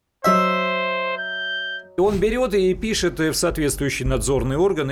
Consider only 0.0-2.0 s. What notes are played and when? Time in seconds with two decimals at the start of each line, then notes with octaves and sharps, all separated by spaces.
0.25 F#3 C5 D#5 E5
1.17 G6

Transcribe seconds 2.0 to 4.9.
он берет и пишет э, в соответствующий надзорный орган